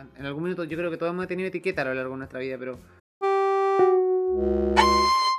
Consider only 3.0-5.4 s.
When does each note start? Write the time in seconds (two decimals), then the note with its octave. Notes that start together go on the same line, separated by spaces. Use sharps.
3.22 G4
3.79 F#4
4.30 C#2
4.77 C6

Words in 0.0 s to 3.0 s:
en algún minuto, yo creo que todos hemos tenido etiqueta a lo largo de nuestra vida, pero